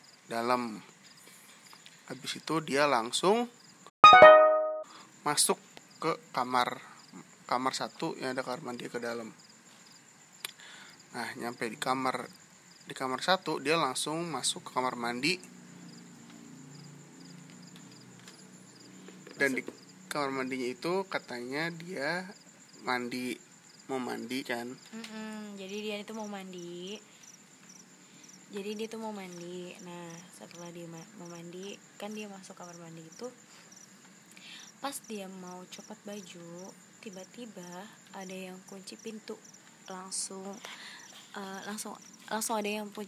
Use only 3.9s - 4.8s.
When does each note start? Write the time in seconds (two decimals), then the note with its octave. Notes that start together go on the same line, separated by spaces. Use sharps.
4.04 D#6
4.13 F#5
4.22 D#5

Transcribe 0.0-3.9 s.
dalam. Habis itu dia langsung